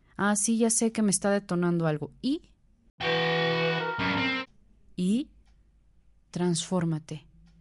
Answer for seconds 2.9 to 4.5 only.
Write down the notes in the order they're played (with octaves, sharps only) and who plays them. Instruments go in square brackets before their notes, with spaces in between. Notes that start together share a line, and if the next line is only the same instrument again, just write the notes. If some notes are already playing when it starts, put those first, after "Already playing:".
[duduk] E3 [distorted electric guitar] F#4 G5
[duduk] A#4
[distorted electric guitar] F#2 G3
C4